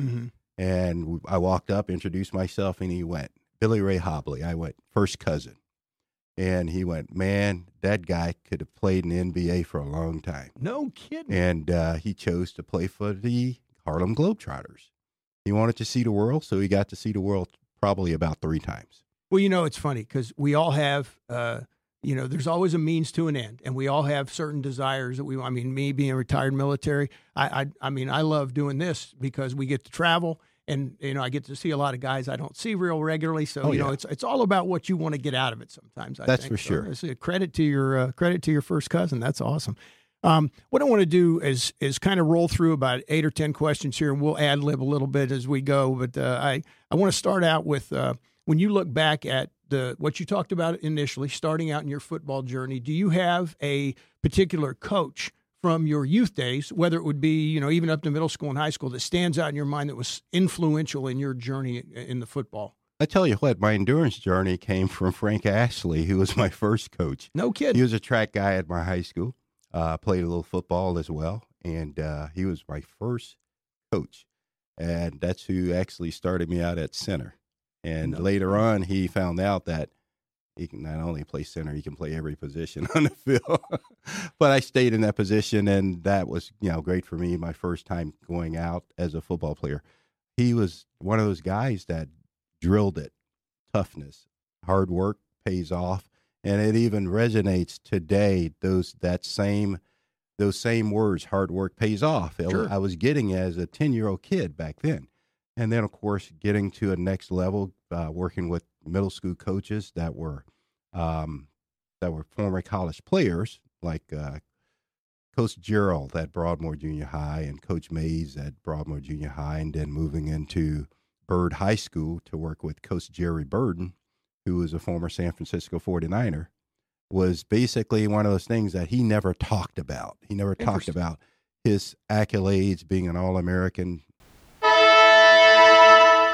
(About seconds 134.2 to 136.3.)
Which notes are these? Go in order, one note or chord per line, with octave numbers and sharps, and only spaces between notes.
A4 E5 B5